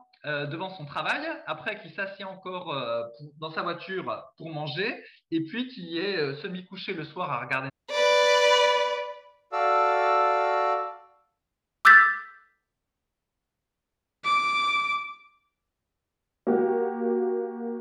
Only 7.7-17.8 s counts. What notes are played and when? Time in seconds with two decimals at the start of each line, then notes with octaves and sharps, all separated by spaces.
7.90 B4 D5
9.52 F#4 A4 D5 F5 E6
11.85 D6 E6 F#6 G6 A6 B6
14.25 D6
16.47 A#3 F#4 G4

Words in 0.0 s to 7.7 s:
euh, devant son travail, après qu'il s'assied encore euh, dans sa voiture pour manger, et puis qui est euh, semi-couché le soir à regarder